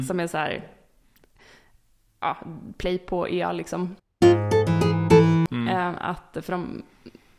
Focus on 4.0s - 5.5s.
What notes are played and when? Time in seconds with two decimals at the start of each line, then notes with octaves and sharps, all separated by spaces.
4.22 G#2 F4
4.51 A4
4.67 E3
4.81 G#4
5.10 E3 A4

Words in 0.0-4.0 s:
som är så här, ja, play på EA liksom.